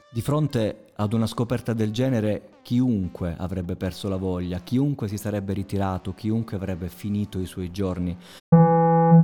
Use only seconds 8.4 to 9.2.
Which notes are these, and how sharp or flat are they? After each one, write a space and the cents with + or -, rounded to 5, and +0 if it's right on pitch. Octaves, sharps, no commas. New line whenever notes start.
E3 +10